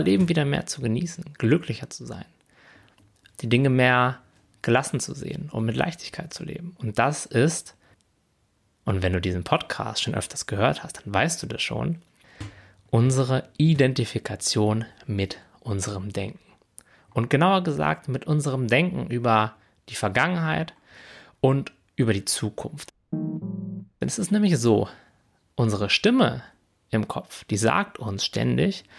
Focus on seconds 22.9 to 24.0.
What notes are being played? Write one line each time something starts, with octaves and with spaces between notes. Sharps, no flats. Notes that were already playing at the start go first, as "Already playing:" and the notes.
D#3 E3 F#3 A3 A#3 D#4
A2 F3 G3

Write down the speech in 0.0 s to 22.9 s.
Leben wieder mehr zu genießen, glücklicher zu sein, die Dinge mehr gelassen zu sehen und mit Leichtigkeit zu leben. Und das ist, und wenn du diesen Podcast schon öfters gehört hast, dann weißt du das schon, unsere Identifikation mit unserem Denken. Und genauer gesagt mit unserem Denken über die Vergangenheit und über die Zukunft.